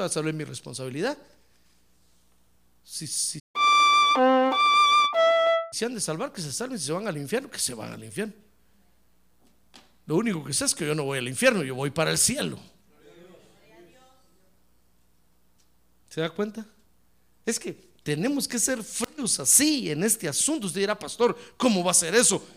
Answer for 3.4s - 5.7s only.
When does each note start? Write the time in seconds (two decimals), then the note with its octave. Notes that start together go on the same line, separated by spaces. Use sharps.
3.58 D6
4.18 C4
4.55 D6
5.16 E5